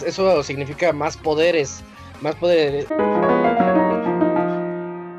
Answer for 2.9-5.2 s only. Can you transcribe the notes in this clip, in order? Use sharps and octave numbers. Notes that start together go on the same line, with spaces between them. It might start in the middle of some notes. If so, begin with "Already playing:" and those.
Already playing: D#4
G#3 B4
F3
C#5
B3
A#3 F5
F5
F#3
C#5
D#4 A#5
A#3
F3
D#4
F3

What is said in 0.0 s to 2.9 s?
Eso significa más poderes, más poderes.